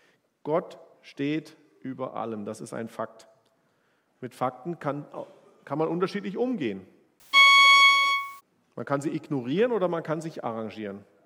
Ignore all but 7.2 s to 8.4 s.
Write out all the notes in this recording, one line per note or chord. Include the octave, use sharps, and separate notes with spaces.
C#6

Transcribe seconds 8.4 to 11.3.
Man kann sie ignorieren oder man kann sich arrangieren.